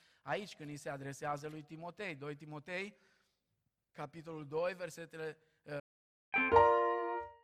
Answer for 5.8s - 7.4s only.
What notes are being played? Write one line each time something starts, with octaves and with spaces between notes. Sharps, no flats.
C4 A4 G5
F4 A#4 D5 A#5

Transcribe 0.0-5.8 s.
aici când îi se adresează lui Timotei. 2 Timotei, capitolul 2, versetele Uh, uh,